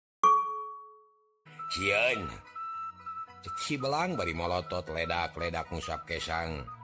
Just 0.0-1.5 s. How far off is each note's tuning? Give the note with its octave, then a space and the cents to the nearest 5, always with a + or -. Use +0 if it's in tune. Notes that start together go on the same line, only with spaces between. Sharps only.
A4 -45 C#6 +20